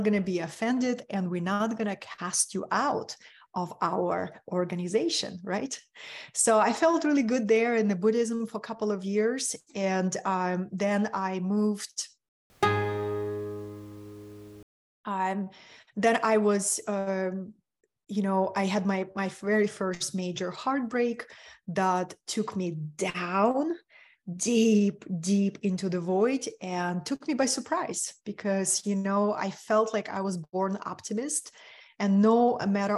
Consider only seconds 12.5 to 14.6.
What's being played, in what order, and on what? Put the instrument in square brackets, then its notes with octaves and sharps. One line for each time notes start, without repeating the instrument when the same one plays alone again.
[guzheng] G#2 [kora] G#4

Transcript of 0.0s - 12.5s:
going to be offended and we're not going to cast you out of our organization, right? So I felt really good there in the Buddhism for a couple of years. And um, then I moved.